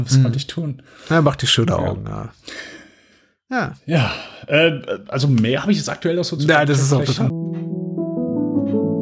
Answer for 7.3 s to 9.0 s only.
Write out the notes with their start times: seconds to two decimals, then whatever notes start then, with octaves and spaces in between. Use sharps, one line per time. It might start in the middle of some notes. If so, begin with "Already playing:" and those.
Already playing: E3
7.42 F#3
7.70 F#3
7.97 F#3 E4
8.17 B3
8.26 A2
8.36 D4
8.54 G#2 C#4
8.73 A3
8.83 E3